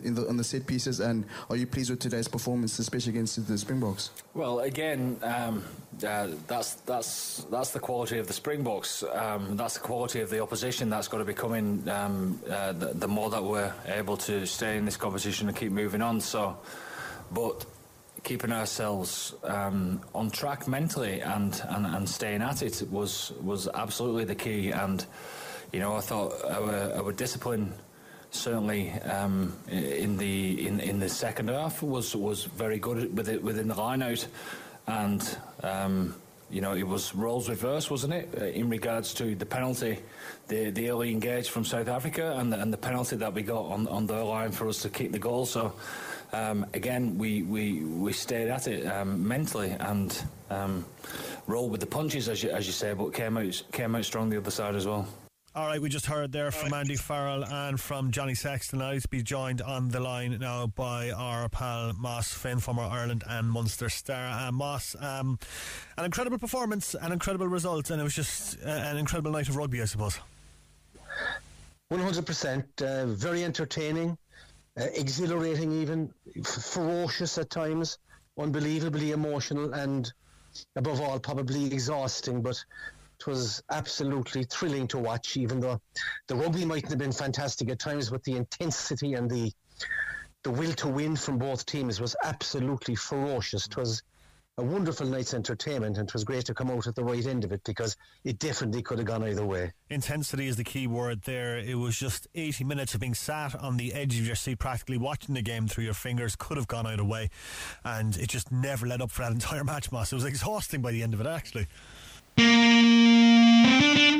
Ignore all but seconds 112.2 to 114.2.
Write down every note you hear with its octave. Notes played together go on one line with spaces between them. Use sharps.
A#3
C4
D4
D4